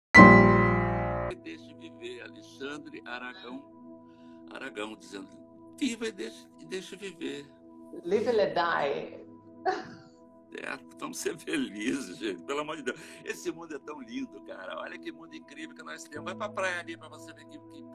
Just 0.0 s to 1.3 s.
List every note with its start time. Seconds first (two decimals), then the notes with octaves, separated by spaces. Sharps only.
0.15 A#1 G3 C6 B6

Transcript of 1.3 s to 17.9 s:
e deixe viver. Alexandre Aragão, Aragão dizendo, viva e deixe, e deixe viver. Live and die. É, vamos ser felizes, gente, pelo amor de Deus. Esse mundo é tão lindo, cara. Olha que mundo incrível que nós temos. Vai pra praia ali para você ver que, que,